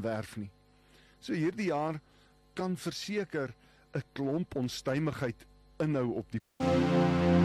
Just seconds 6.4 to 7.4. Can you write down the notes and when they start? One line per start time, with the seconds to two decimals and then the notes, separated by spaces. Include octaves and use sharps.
6.60 F2 D3 F3 C4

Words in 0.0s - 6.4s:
werf nie. So hierdie jaar kan verseker 'n klomp onstuimigheid inhou op die